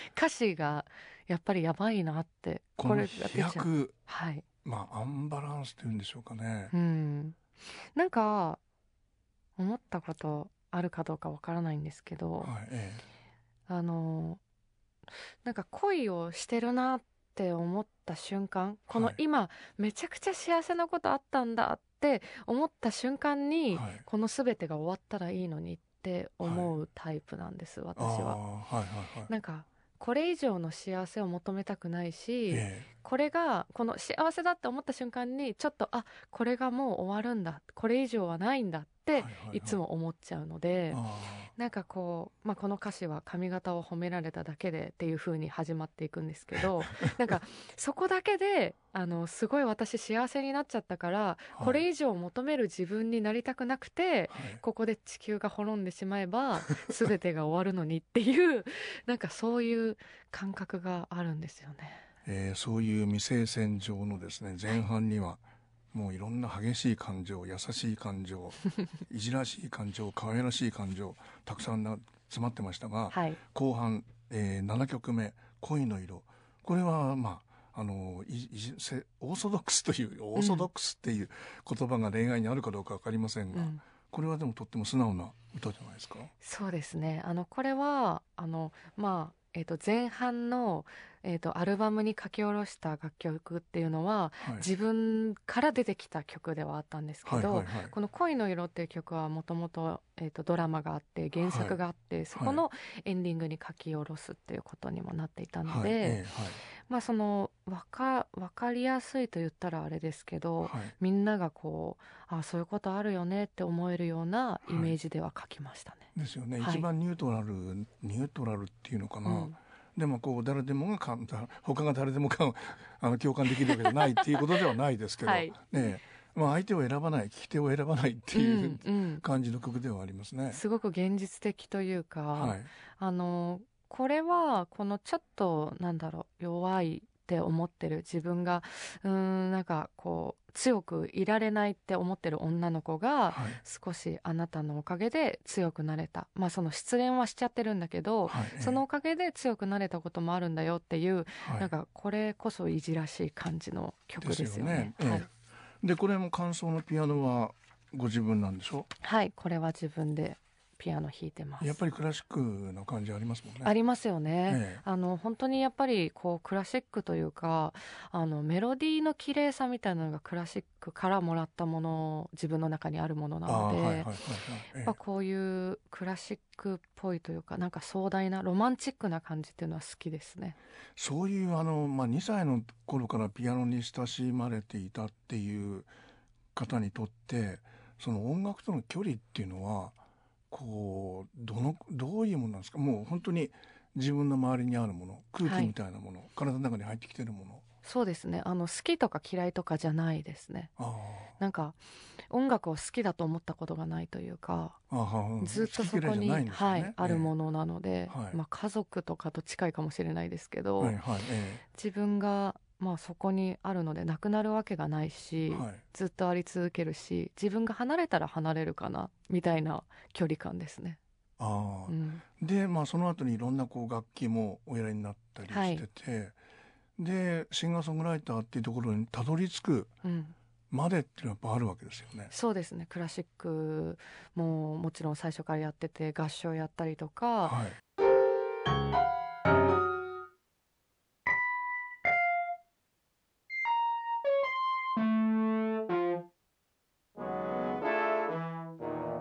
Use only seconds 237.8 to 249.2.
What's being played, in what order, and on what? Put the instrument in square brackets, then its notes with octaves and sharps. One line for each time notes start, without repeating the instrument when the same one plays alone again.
[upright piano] G4 A4 A#4 C5
C#2 C#6 G#6 G7
F5 F#5 B5
F#2 C3 D#5 F6 C#7
F#4 D#6
[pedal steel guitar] B5
F5
[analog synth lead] C7
A#5
C#5
C6
A3
F3
[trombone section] D#2 C#3 F#3 G#3 B3
A3 D4 E4 F4 G#4 A4
E3
E2 A#2 D#3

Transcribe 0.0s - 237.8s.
歌詞がやっぱりやばいなって。えこのが出飛。躍はい。まあアンバランスっていうんでしょうかね、うん。なんか思ったことあるかどうかわからないんですけど、はいえあのなんか恋をしてるなって思った瞬間このはい今めちゃくちゃ幸せなことあったんだって思った瞬間えに、はいこの全てが終わったらいいのにって思うタイプなんです、は。は。いはいはい。なんかこれ以上の幸せを求めたくないし、え。これがこの幸せだって思った瞬間にちょっとあこれがもう終わるんだ。これ以上はないんだってはいつも思っちゃうので、あなんかこう、まあ、この歌詞は髪型を褒められただけでっていう風に始まっていくんですけどなんかそこだけであのすごい私幸せになっちゃったから、ーこれ以上求める自分になりたくなくてはい。ここで地球が滅んでしまえば全てが終わるのにっていうなんかそういう感覚があるんですよね。えーそういう未成線上のですね前半にはもういろんな激しい感情優しい感情 いじらしい感情可愛らしい感情たくさんな詰まってましたが、はい、後半、えー7曲目「恋の色」これはまああのいいせオーソドックスというオーソドックスっていう言葉が恋愛にあるかどうか分かりませんが、うん。これはでもとっても素直な歌じゃないですか？そうですね。あのこれはあのまあえー、と前半の、えー、とアルバムに書き下ろした楽曲っていうのは、はい。自分から出てきた曲ではあったんですけど、はいはいはい。この「恋の色」っていう曲はもともとドラマがあって原作があって、そこのエンディングに書き下ろすっていうことにもなっていたので、はい。ええはい。まあそのわかわかりやすいと言ったらあれですけど、はい。みんながこうあそういうことあるよねって思えるようなイメージでは書きましたね。ですよね、はい。一番ニュートラルニュートラルっていうのかな、うんでもこう誰でもがかん他が誰でもかあの共感できるわけじゃないっていうことではないですけど、はい。ねえ。まあ、相手を選ばない聞き手を選ばないっていう、うんうん。感じの曲ではありますね。すごく現実的というか、はい。あのこれはこのちょっとなんだろう弱いって思ってる。自分がうーんなんかこう強くいられないって思ってる女の子がはい。少しあなたのおかげで強くなれた。まあその失恋はしちゃってるんだけど、はい。そのおかげで強くなれたこともあるんだよっていう、はい。なんかこれこそいじらしい感じの曲ですよね。でねはいええ。でこれも感想のピアノはご自分なんでしょ？はい、これは自分でピアノ弾いてます。やっぱりクラシックな感じありますもんね。ありますよね、ええあの本当にやっぱりこうクラシックというかあのメロディーの綺麗さみたいなのがクラシックからもらったもの自分の中にあるものなので、はいやっぱこういうクラシックっぽいというかなんか壮大なロマンチックな感じっていうのは好きですね。そういうあの、まあ、2歳の頃からピアノに親しまれていたっていう 方にとってその音楽との距離っていうのはこうどのどういうものなんですか？もう本当に自分の周りにあるもの空気みたいなもの、体の中に入ってきてるもの。そうですね。あの好きとか嫌いとかじゃないですね。あなんか音楽を好きだと思ったことがないというかうんずっとそこに、ね。はい、あるもの、のなので、はい。まあ、家族とかと近いかもしれないですけど、はいはいえ。自分が、まあ、そこにあるのでなくなるわけがないし、えはい、ずっとあり続けるし自分が離れたら離れるかなみたいな距離感ですね。ああ。うん、でまあその後にいろんなこう楽器もおやりになったりしてて、でシンガーソングライターっていうところにたどり着くうん、までっていうのはやっぱあるわけですよね。そうですね。クラシックももちろん最初からやってて合唱やったりとか、はい。